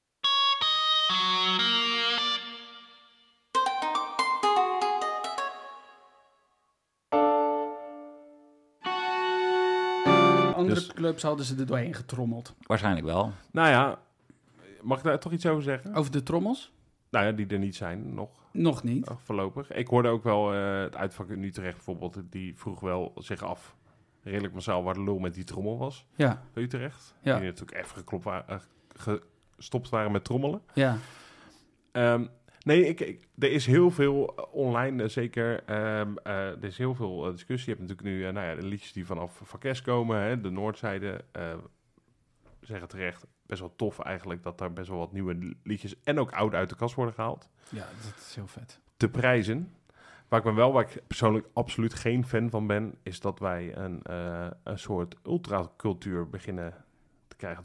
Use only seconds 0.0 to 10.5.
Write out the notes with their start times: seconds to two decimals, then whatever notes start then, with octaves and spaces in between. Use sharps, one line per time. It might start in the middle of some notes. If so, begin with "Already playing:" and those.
0.24 C#5
0.62 D#5
1.10 F#3
1.59 A#3
2.18 D5
3.55 C5
3.66 G5
3.82 D#4
3.95 D6
4.19 C6
4.43 G#4
4.56 F#4
4.81 G#4
5.01 D#5
5.24 E5
5.38 C#5
7.12 D4 A4 F5
8.86 F#4 F#5 A5
10.06 C#3 F3 G3 D5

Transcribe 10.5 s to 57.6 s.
andere Dus clubs hadden ze er doorheen getrommeld. waarschijnlijk wel. Nou ja, mag ik daar toch iets over zeggen? Over de trommels? Nou ja, die er niet zijn nog. Nog niet. Oh, voorlopig. Ik hoorde ook wel eh, het uitvak in Utrecht bijvoorbeeld. Die vroeg wel zich af, redelijk massaal, waar de lul met die trommel was. Ja, Utrecht. Ja. Die natuurlijk even geklopt waren, eh, gestopt waren met trommelen. ja. Ehm, nee, ik, ik- er is heel veel online, eh, zeker. ehm, eh, er is heel veel discussie. Je hebt natuurlijk nu nou ja, de liedjes die vanaf Vakes komen. Hè, de Noordzijde eh, zeggen terecht best wel tof eigenlijk... dat daar best wel wat nieuwe liedjes en ook oude uit de kast worden gehaald. ja, dat is heel vet. te prijzen. Waar ik ben wel, waar ik persoonlijk absoluut geen fan van ben, is dat wij een, eh, een soort ultracultuur beginnen te krijgen.